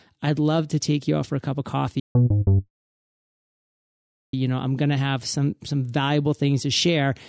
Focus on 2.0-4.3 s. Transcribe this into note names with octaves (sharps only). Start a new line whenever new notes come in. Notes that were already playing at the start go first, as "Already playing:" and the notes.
B2
G#2
G2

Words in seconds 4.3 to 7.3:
You know, I'm going to have some some valuable things to share.